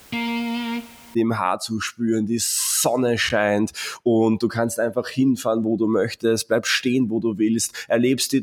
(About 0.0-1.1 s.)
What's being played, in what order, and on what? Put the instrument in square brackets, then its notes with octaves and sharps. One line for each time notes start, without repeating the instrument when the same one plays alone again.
[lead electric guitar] A#3